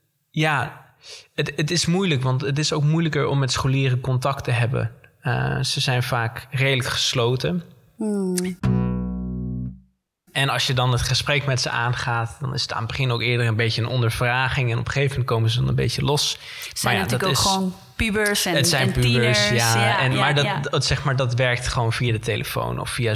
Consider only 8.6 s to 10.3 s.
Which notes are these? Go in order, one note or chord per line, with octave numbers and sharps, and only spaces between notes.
B1 B2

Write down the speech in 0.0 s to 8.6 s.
ja, het, het is moeilijk, want het is ook moeilijker om met scholieren contact te hebben. Uh, ze zijn vaak redelijk gesloten. Hmm.